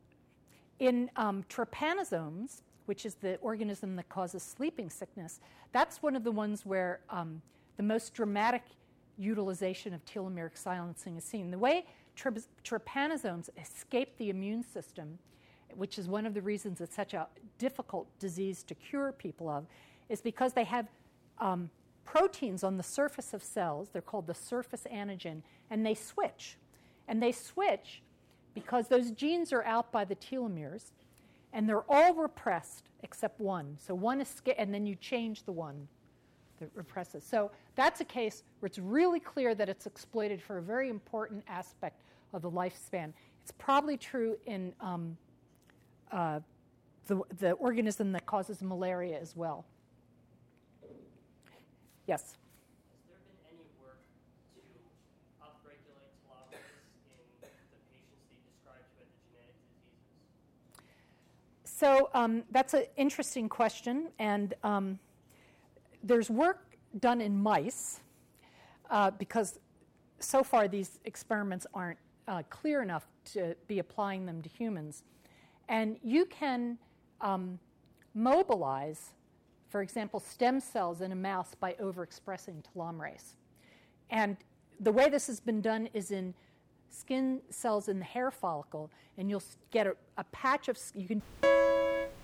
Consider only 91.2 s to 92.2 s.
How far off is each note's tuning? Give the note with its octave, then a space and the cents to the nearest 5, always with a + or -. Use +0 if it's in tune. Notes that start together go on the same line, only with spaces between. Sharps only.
E4 +0 C#5 +0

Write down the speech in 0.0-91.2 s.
In um, trypanosomes, which is the organism that causes sleeping sickness, that's one of the ones where um, the most dramatic utilization of telomeric silencing is seen. The way trypanosomes escape the immune system, which is one of the reasons it's such a difficult disease to cure people of, is because they have um, proteins on the surface of cells. They're called the surface antigen, and they switch. And they switch because those genes are out by the telomeres, and they're all repressed except one. So one is, and then you change the one that represses. So that's a case where it's really clear that it's exploited for a very important aspect of the lifespan. It's probably true in um, uh, the, the organism that causes malaria as well. Yes. Has there been any work to upregulate telomerase in the patients that you described who had the genetic diseases? So um, that's an interesting question, and um, there's work done in mice uh, because so far these experiments aren't uh, clear enough to be applying them to humans. And you can um, mobilize for example, stem cells in a mouse by overexpressing telomerase. And the way this has been done is in skin cells in the hair follicle, and you'll get a, a, patch of, you can